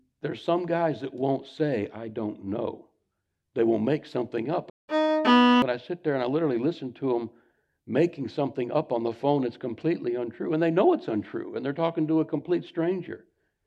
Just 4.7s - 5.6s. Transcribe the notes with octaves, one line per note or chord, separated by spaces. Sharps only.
D#4
B3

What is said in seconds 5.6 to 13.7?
And I sit there and I literally listen to them making something up on the phone that's completely untrue. And they know it's untrue. And they're talking to a complete stranger.